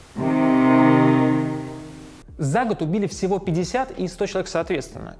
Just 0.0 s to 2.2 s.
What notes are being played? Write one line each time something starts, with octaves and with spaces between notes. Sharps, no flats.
C3 D#3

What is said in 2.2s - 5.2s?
за год убили всего 50 и 100 человек соответственно.